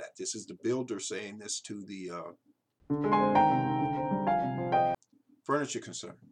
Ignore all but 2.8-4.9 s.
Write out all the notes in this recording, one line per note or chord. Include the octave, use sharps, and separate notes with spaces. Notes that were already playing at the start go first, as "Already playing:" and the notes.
D3
G#3
G#5 C6
C4
D#3 G5 A#5
C3
D#3
D3
C4
G3
F3 F5 G#5
C3
F3
C4 D#5 G5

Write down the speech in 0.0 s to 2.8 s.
that, this is the builder saying this to the uh,